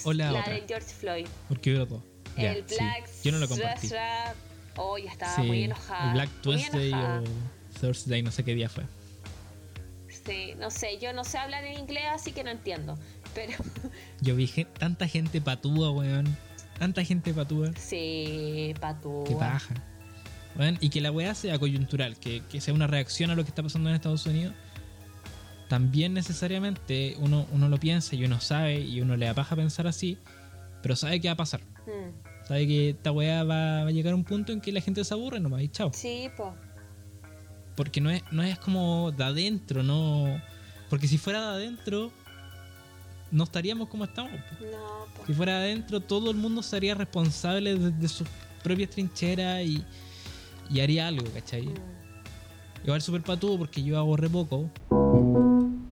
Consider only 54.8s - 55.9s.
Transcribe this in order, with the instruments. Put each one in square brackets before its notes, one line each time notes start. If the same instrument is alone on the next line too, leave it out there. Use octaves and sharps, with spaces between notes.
[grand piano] C#2
B2
B3